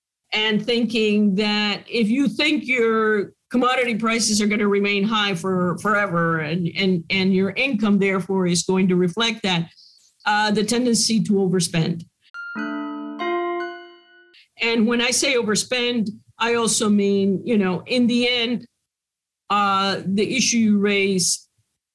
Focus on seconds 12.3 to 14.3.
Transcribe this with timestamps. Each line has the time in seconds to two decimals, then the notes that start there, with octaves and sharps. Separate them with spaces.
12.34 F6
12.56 A3 D4 F#6
13.19 F4 F5 C6
13.60 F#6